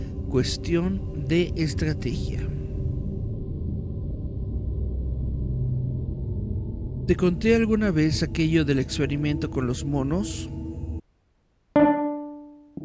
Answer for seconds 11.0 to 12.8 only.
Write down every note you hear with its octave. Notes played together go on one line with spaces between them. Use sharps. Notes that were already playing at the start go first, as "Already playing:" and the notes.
D4